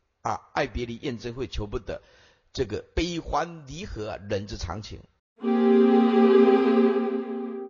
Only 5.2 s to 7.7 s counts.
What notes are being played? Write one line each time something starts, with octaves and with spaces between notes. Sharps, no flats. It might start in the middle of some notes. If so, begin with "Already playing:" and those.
A#3 C4 G4 G#4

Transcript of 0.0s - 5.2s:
啊，爱别离、怨憎会、求不得，这个悲欢离合啊，人之常情。